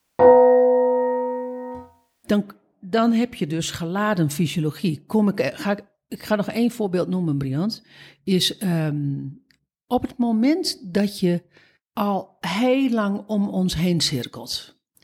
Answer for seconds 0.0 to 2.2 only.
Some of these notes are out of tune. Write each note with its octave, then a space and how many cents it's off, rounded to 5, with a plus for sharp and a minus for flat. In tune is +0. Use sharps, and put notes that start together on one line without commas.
B3 +25 F5 -30 A#5 +0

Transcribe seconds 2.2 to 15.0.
dan, dan heb je dus geladen fysiologie. Kom ik, ga ik, ik ga nog één voorbeeld noemen, Briant. Is ehm, op het moment dat je al heel lang om ons heen cirkelt.